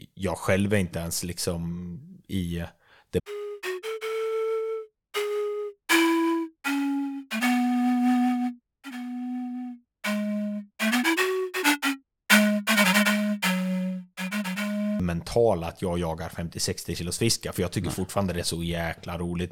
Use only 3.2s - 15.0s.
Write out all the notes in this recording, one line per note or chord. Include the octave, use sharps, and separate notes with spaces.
G#4
F#4
A4
A4
G#4
E4
C#4
A3
B3
C#4
B3
G#3
A3
B3
E4
F#4
F#4
D4
C#4
G#3
A3
G#3
F#3
G#3
G#3
F#3
F#3
G#3
F#3
G#3